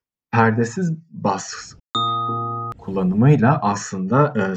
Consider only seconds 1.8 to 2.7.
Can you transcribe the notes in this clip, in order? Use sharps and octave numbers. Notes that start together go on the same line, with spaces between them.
A#2 D#6
A#2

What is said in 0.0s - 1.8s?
Perdesiz bas